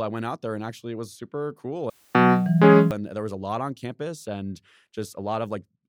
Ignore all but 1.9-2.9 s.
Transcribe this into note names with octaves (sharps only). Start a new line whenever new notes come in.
B2 F#3
E3
G#3 C#4 G#4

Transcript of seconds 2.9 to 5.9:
And there was a lot on campus and just a lot of like,